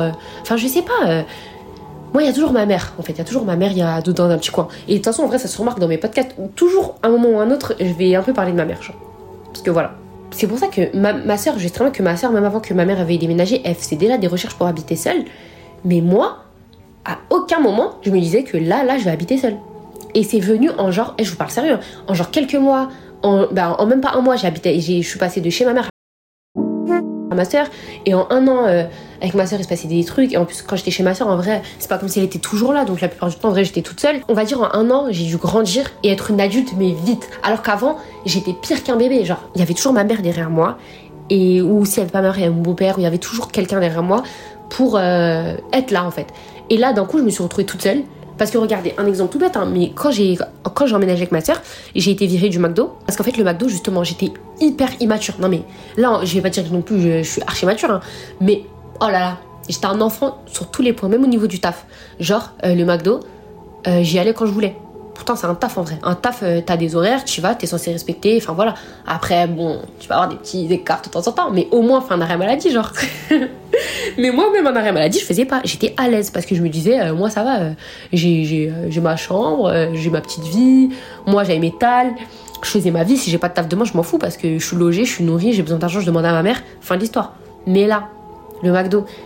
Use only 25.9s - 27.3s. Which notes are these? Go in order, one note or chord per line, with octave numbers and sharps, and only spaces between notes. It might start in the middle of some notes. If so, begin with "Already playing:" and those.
F#3 A3 D#4
F4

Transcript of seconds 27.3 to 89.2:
à ma soeur, et en un an, euh, avec ma soeur, il se passait des trucs, et en plus, quand j'étais chez ma soeur, en vrai, c'est pas comme si elle était toujours là, donc la plupart du temps, en vrai, j'étais toute seule. On va dire, en un an, j'ai dû grandir et être une adulte, mais vite. Alors qu'avant, j'étais pire qu'un bébé, genre, il y avait toujours ma mère derrière moi, et ou si elle avait pas ma mère, il y avait mon beau-père, il y avait toujours quelqu'un derrière moi pour euh, être là, en fait. Et là, d'un coup, je me suis retrouvée toute seule. Parce que regardez, un exemple tout bête, hein, mais quand j'ai emménagé avec ma soeur, j'ai été virée du McDo. Parce qu'en fait, le McDo, justement, j'étais hyper immature. Non, mais là, je vais pas dire non plus, je, suis archi mature, hein, mais oh là là, j'étais un enfant sur tous les points, même au niveau du taf. Genre, euh, le McDo, euh, j'y allais quand je voulais. Pourtant, c'est un taf en vrai. Un taf, euh, t'as des horaires, tu vas, t'es censé respecter. Enfin voilà. Après, bon, tu vas avoir des petits écarts de temps en temps, mais au moins, fin d'arrêt maladie, genre. mais moi, même en arrêt maladie, je faisais pas. J'étais à l'aise parce que je me disais, euh, moi, ça va. Euh, j'ai ma chambre, j'ai ma petite vie. Moi, j'avais mes tales. Je faisais ma vie. Si j'ai pas de taf demain, je m'en fous parce que je suis logée, je suis nourrie, j'ai besoin d'argent, je demande à ma mère. Fin de l'histoire. Mais là, le McDo,